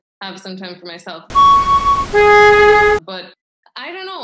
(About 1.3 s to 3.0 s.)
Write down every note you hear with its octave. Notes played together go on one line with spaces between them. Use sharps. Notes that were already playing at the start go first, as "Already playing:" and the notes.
C#6
G#4